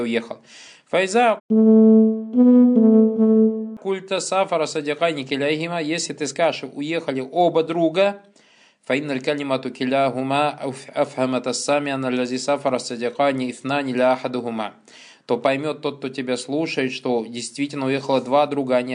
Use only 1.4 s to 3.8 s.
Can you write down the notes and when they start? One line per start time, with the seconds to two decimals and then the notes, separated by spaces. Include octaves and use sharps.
1.51 A3
2.35 B3
2.76 A3
3.17 A3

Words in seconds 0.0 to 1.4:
уехал. Файза